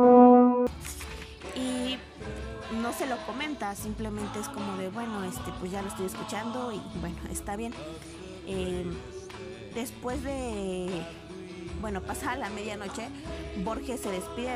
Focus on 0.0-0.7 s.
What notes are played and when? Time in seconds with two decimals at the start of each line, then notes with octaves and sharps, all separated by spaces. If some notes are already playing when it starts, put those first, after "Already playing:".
Already playing: B3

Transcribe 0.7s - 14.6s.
Y no se lo comenta, simplemente es como de, bueno, este, pues ya lo estoy escuchando y bueno, está bien. Eh, después de, bueno, pasada la medianoche, Borges se despide